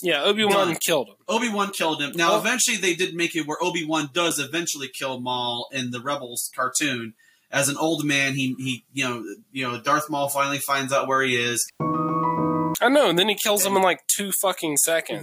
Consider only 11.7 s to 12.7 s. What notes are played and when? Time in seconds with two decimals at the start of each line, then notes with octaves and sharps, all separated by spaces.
11.80 E3 B3 D#4 C#6
11.94 D#6
12.09 C#6
12.23 B5
12.37 E3 B3 D#4